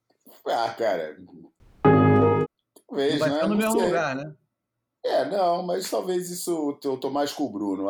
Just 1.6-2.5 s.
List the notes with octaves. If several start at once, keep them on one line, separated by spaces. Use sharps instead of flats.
G#1 G#4
A#4